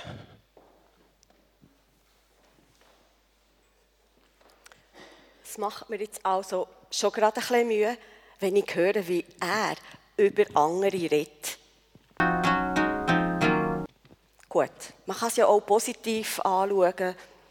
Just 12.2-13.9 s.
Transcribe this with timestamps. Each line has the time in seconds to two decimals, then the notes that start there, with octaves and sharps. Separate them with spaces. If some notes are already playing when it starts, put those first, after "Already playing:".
Already playing: F3 C4 D#4 F#4
12.44 F#3 C#4 F#4
12.76 G#3 D#4 F#4
13.08 F3 C4 D#4
13.41 D#3 F#3 A#3 C#4 F4